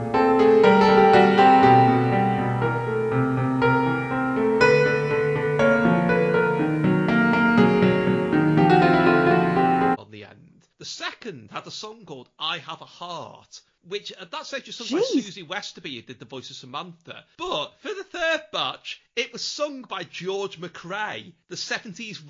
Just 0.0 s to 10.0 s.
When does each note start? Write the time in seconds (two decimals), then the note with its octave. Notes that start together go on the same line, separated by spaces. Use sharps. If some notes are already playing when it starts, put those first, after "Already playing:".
Already playing: A#2 A3 G#4
0.14 C4 A4
0.39 A3 G#4
0.64 G3 A#4
0.81 A4
0.88 G3
0.97 G4
1.13 G3 F#4
1.38 C4 G4
1.63 B2 G4
1.88 B2
2.12 G3
2.38 B2
2.62 E3 A#4
2.87 A3
3.12 C3
3.37 C3
3.61 C3 A#4
3.86 E3
4.11 C4
4.36 A3
4.60 D3 B4
4.86 D3
5.10 D3
5.35 D3
5.59 A#3 C#5
5.85 F3
6.09 D3 B4
6.33 D3 A#4
6.59 D#3
6.84 F#3
7.08 A#3
7.33 A#3
7.58 F#3 G#4
7.82 F#3
8.07 F#3
8.33 D#3
8.57 F3 G4
8.70 F#4
8.81 C4 F4
8.94 E4
9.06 D3 F4
9.27 F4
9.31 F3 F#4
9.56 C4 G4
9.81 C4 G#4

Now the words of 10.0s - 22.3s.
on the end. The second had a song called "I Have a Heart." Which at that stage was sung by Susie Westerby, who did the voice of Samantha. But for the third batch, it was sung by George McCrae, the 70s